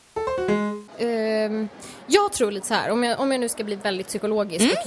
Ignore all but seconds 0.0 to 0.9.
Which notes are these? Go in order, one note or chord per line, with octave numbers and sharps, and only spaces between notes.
A4
C5
F#4
G#3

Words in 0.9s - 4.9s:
ehm, jag tror lite så här, om jag, om jag nu ska bli väldigt psykologisk och